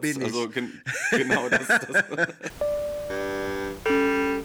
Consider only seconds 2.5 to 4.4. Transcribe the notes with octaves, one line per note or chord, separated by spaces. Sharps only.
D5
G2
G3 C#4 A4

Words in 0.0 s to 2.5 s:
bin ich. Also, gen genau das. das